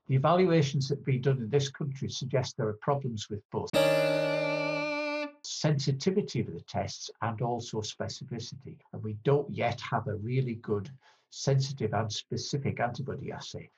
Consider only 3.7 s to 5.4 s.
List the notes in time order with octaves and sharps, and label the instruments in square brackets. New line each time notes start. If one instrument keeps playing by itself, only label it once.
[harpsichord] D#3 C#4 [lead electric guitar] D4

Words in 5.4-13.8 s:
sensitivity of the tests and also specificity. And we don't yet have a really good sensitive and specific antibody assay.